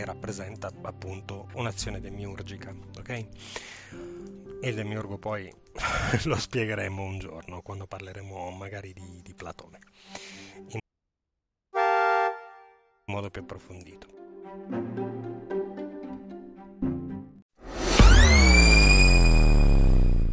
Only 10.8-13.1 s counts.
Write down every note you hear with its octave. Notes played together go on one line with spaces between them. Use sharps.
G4 A#4 F5 A5